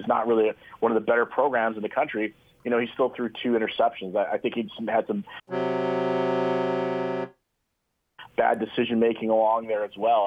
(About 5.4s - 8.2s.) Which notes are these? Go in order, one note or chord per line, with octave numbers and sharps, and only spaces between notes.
C3 F#3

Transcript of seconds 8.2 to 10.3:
bad decision making along there as well.